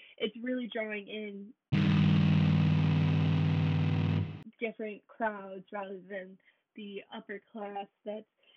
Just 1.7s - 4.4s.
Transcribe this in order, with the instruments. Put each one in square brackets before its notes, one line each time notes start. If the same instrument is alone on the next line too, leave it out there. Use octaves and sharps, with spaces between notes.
[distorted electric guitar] G2 D#3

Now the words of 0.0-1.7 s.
it's really drawing in